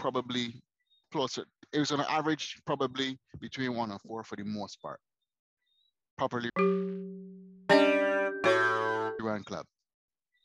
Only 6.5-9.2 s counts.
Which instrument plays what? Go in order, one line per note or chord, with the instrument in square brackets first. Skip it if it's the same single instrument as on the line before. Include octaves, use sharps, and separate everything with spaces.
[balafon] F#3 G4
[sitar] G3 [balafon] C#4 D4 D#5
[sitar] A2 [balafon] F#4 C#5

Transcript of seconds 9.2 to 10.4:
run club.